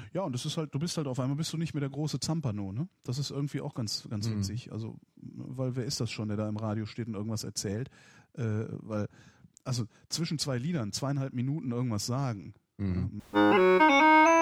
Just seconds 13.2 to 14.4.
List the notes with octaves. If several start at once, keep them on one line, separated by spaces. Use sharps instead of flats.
G#2
G#3
F#3
D#4
C#4
D#4
E4